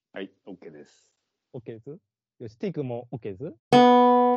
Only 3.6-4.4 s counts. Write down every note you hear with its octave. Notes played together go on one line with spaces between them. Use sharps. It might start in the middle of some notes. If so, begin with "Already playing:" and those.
B3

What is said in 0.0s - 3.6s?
はい、OK です。?OK です？よし、T 君も OK です